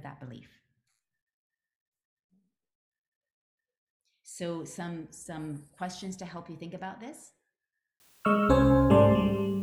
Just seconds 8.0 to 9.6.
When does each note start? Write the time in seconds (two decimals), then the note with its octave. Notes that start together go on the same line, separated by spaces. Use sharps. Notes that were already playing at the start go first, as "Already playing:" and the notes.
8.25 G#3 D#5 C#6 E6 F6
8.49 C2 C#4 C5 G#5
8.90 G#2 G3 A3 D5 A5 C6
9.12 G3 G#3